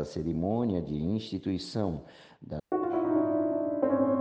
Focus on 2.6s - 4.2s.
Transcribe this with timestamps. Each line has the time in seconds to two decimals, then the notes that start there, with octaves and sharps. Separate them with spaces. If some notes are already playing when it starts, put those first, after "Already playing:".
2.72 F#4
2.83 F4
2.93 E4
3.05 D#4
3.15 D4
3.52 D4
3.82 C4
3.89 C#4